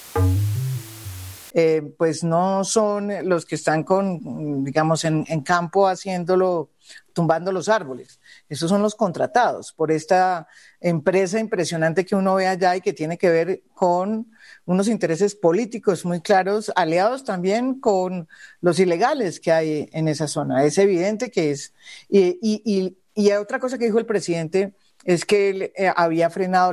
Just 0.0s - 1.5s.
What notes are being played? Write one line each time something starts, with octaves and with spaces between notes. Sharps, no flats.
F#2
G#2
C3
A2
F#2